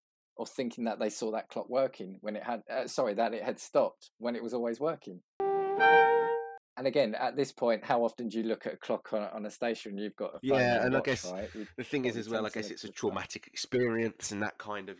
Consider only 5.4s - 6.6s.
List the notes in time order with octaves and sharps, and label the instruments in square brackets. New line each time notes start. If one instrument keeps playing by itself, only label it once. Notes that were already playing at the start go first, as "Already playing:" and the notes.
Already playing: [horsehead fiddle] G4
[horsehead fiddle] A#4 [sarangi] G5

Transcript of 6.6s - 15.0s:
and again at this point how often do you look at a clock on, on a station you've got yeah and watch, i guess right? the thing is as well i guess it's a traumatic experience and that kind of